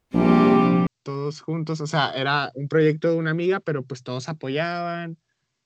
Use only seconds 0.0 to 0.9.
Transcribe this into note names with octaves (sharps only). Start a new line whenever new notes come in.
A#1 C3 G3 G4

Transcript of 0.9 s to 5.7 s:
todos juntos, o sea, era un proyecto de una amiga, pero pues todos apoyaban.